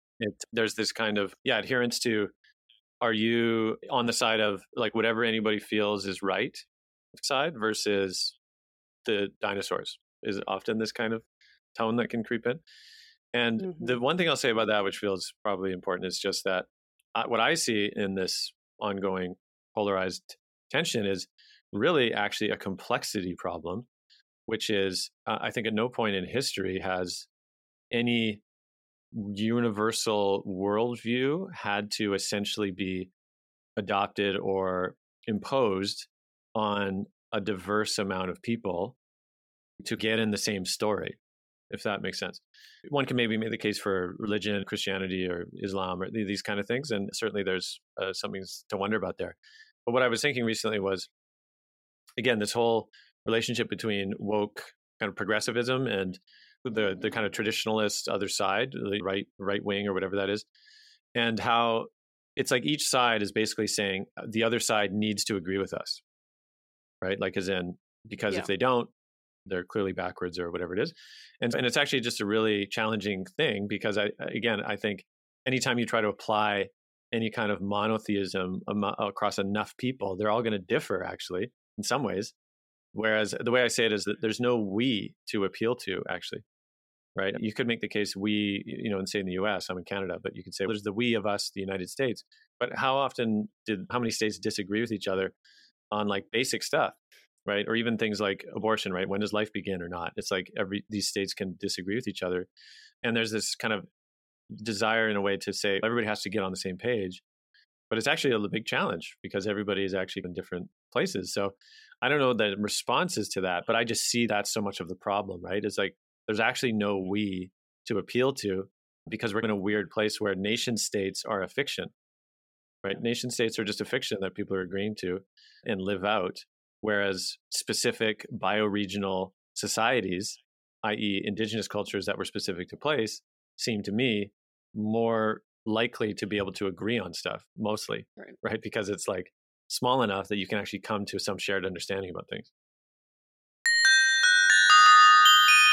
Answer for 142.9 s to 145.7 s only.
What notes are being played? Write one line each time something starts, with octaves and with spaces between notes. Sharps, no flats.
A#6
G6
F#6
A6
D#6
D#6
G7
D#7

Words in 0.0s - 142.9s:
it, there's this kind of yeah adherence to are you on the side of like whatever anybody feels is right side versus the dinosaurs is often this kind of tone that can creep in. And mm-hmm. the one thing I'll say about that, which feels probably important, is just that what I see in this ongoing polarized tension is really actually a complexity problem, which is, uh, I think, at no point in history has any universal worldview had to essentially be adopted or imposed on a diverse amount of people to get in the same story if that makes sense. One can maybe make the case for religion, Christianity, or Islam, or these kind of things, and certainly there's uh, something to wonder about there. But what I was thinking recently was, again, this whole relationship between woke kind of progressivism and the the kind of traditionalist other side, the right right wing or whatever that is, and how it's like each side is basically saying uh, the other side needs to agree with us, right? Like as in because yeah. if they don't, they're clearly backwards or whatever it is. And, and it's actually just a really challenging thing because I, again, I think anytime you try to apply any kind of monotheism across enough people, they're all going to differ actually in some ways. Whereas the way I say it is that there's no we to appeal to actually, right? You could make the case we, you know, and say in the US, I'm in Canada, but you could say well, there's the we of us, the United States. But how often did, how many states disagree with each other on like basic stuff? right? Or even things like abortion, right? When does life begin or not? It's like every these states can disagree with each other, and there's this kind of desire in a way to say everybody has to get on the same page, but it's actually a big challenge because everybody is actually in different places. So I don't know the responses to that, but I just see that's so much of the problem, right? It's like there's actually no we to appeal to because we're in a weird place where nation states are a fiction right? Nation states are just a fiction that people are agreeing to and live out. Whereas specific bioregional societies, i.e., indigenous cultures that were specific to place, seem to me more likely to be able to agree on stuff mostly, right? right? Because it's like small enough that you can actually come to some shared understanding about things.